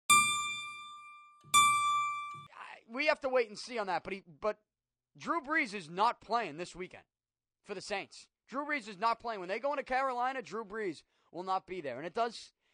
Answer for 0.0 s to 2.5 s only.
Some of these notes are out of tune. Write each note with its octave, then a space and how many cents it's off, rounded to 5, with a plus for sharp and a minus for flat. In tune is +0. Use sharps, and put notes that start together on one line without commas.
D6 +15
D6 -5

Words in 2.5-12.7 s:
we have to wait and see on that. But he, but Drew Brees is not playing this weekend for the Saints. Drew Brees is not playing. When they go into Carolina, Drew Brees will not be there, and it does.